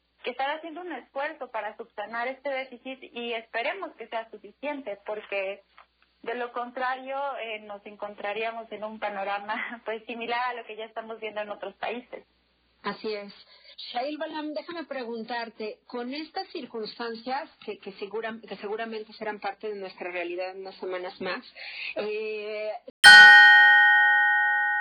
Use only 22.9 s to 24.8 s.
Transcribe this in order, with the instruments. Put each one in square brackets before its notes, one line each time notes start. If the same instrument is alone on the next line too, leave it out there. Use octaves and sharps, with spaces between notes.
[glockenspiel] G#5 F#6 G6 A#6 G7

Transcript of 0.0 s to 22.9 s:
que están haciendo un esfuerzo para subsanar este déficit y esperemos que sea suficiente porque de lo contrario eh, nos encontraríamos en un panorama pues similar a lo que ya estamos viendo en otros países. Así es. Shail Balam, déjame preguntarte, con estas circunstancias que, que, que seguramente serán parte de nuestra realidad en unas semanas más, eh,